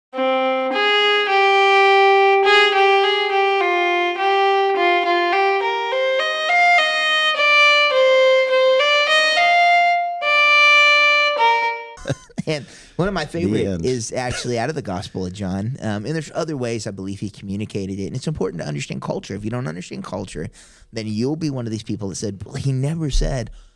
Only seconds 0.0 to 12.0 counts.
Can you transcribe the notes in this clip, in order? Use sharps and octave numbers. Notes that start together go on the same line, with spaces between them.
C4
G#4
G4
G#4
G4
G#4
G4
F4
G4
F4
F4
G4
A#4
C5
D#5
F5
D#5
D5
C5
C5
D5
D#5
F5
D5
A#4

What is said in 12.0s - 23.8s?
and one of my favorite is actually out of the Gospel of John. Um, and there's other ways I believe he communicated it. And it's important to understand culture. If you don't understand culture, then you'll be one of these people that said, well, he never said.